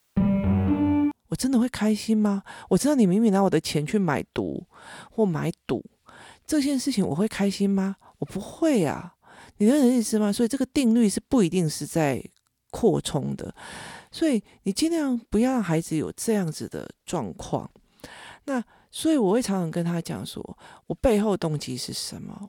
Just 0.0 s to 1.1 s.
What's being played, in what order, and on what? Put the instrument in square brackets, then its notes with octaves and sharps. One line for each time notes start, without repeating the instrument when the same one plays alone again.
[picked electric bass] G3
F#2
D4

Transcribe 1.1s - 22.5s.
我真的会开心吗？我知道你明明拿我的钱去买毒或买赌，这件事情我会开心吗？我不会啊，你能理解吗？所以这个定律是不一定是在扩充的，所以你尽量不要让孩子有这样子的状况。那所以我会常常跟他讲说，我背后动机是什么？